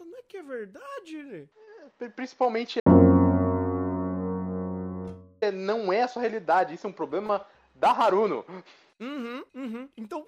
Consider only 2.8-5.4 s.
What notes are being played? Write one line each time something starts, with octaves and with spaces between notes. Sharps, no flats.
F#2 F3 A#3 C4 C#4